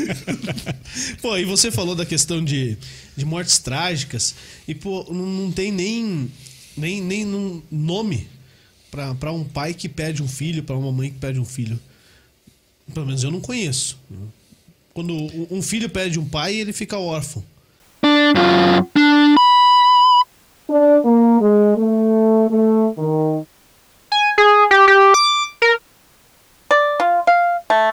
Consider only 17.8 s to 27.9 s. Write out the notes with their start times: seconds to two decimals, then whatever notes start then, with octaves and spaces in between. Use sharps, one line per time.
18.04 D4
18.35 F#2 F4
18.96 D4
19.37 B5
20.70 D4
21.05 A#3
21.41 G#3
21.77 A3
22.50 A3
22.98 D#3
24.12 G#5
24.38 G#4
24.71 G4
24.88 G4
25.14 D6
25.62 A#4
26.71 D5
27.00 F4
27.27 F5
27.70 A3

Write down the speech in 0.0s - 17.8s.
Pô, e você falou da questão de, de mortes trágicas e, pô, não, não tem nem, nem, nem nome pra um pai que perde um filho, pra uma mãe que perde um filho. Pelo menos eu não conheço. Quando um filho perde um pai, ele fica órfão.